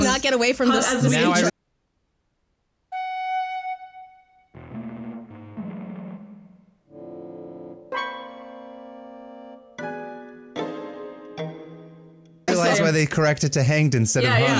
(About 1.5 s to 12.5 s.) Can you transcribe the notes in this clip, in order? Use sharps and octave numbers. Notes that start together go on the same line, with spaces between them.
F#5
E1
B2 A3 A#3
G#2
E3 F#3 G#3 A3
F2 A2 D3
A#3 C4 C5 D5 B5 C#6
B3 F#4 G#4 D5 G#5 B5 F#6
E3 F3 C4 D4 D#4 G#4 A4 C5
D#3 E3 G5